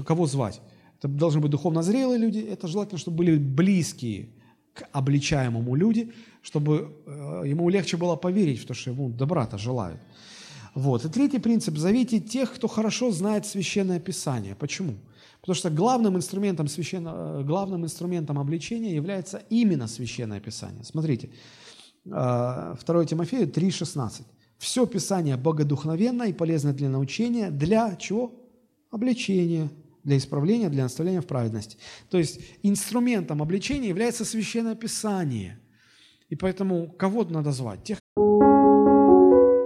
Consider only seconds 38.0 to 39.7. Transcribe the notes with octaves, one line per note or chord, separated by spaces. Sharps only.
G#3
C#4
G#3
C#4
F#4
B4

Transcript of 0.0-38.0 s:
кого звать? Это должны быть духовно зрелые люди, это желательно, чтобы были близкие к обличаемому люди, чтобы э, ему легче было поверить в то, что ему добра-то желают. Вот. И третий принцип– зовите тех, кто хорошо знает Священное Писание. Почему? Потому что главным инструментом, священно, э, главным инструментом обличения является именно Священное Писание. Смотрите, 2 э, Тимофею 3,16. «Все Писание богодухновенно и полезно для научения, для чего? Обличения, для исправления, для наставления в праведности. То есть инструментом обличения является Священное Писание. И поэтому кого надо звать? Тех,